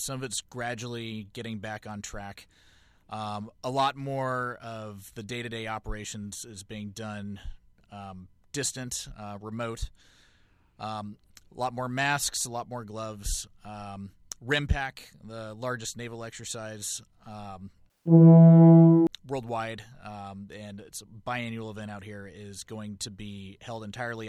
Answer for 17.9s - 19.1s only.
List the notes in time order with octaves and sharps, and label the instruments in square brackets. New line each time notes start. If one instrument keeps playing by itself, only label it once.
[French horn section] E3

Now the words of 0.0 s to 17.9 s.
Some of it's gradually getting back on track. Um, a lot more of the day to day operations is being done um, distant, uh, remote. Um, a lot more masks, a lot more gloves. Um, RIMPAC, the largest naval exercise um,